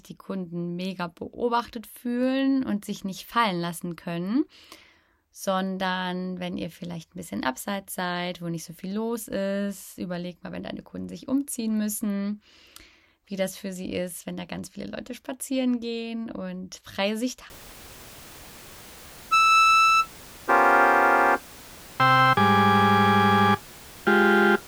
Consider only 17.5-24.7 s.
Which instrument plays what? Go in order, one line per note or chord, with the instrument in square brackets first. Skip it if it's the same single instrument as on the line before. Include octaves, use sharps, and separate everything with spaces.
[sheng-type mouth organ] E6
[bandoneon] B3 C#4 F4 G4 A#4 C5
[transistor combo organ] C3 G5 C6 E6
G#2 G3 G#5 D6
G#3 F4 G4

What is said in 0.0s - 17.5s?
die Kunden mega beobachtet fühlen und sich nicht fallen lassen können, sondern wenn ihr vielleicht ein bisschen abseits seid, wo nicht so viel los ist, überleg mal, wenn deine Kunden sich umziehen müssen wie das für sie ist, wenn da ganz viele Leute spazieren gehen und freie Sicht